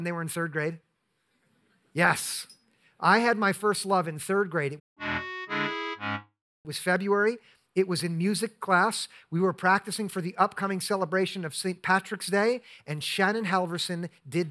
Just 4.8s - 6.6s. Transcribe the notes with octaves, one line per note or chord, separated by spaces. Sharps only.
E2 B2 G#3 D4 F#4
D3 G#3 D4 E4 G#4
G#2 G#3 C#4